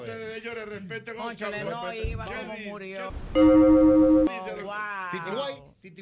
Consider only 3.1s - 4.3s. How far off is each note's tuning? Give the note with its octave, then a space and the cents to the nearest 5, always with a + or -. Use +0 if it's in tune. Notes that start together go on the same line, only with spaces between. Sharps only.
D#4 +0 C5 +0